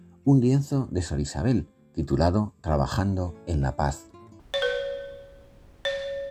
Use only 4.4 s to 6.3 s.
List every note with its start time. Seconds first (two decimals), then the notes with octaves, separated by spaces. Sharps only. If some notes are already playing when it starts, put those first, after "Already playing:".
4.54 C#5
4.62 B4
5.85 C#5